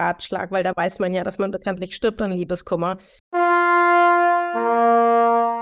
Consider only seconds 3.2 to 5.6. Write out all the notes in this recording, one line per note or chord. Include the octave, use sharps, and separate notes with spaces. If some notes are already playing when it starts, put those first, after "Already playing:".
F4
A#3